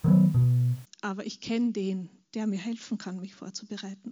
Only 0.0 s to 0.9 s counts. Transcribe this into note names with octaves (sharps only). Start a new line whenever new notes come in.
D#3 F#3 B3
B2